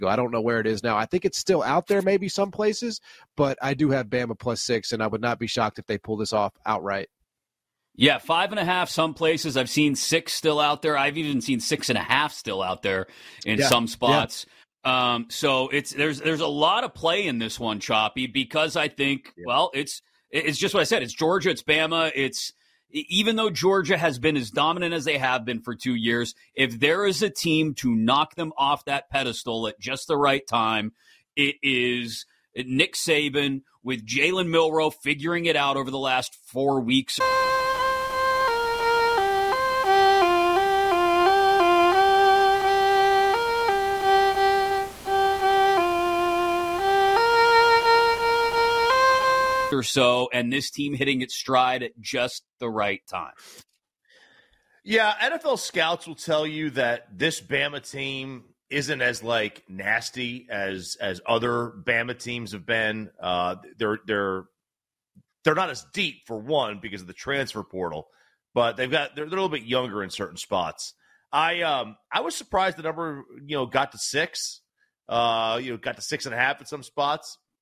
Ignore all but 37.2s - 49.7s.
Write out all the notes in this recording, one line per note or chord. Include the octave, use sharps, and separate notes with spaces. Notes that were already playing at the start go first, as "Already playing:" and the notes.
Already playing: C5
C5
C5
A#4
A#4
G4
C5
G4
F4
G4
F4
G4
F4
G4
G4
A#4
G4
G4
G4
G4
G4
F4
G4
A#4
A#4
A#4
A#4
C5
C5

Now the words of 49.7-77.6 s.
or so, and this team hitting its stride at just the right time. Yeah, NFL scouts will tell you that this Bama team isn't as like nasty as as other Bama teams have been. Uh, they're they're they're not as deep for one because of the transfer portal, but they've got they're, they're a little bit younger in certain spots. I um I was surprised the number you know got to six, uh you know got to six and a half at some spots.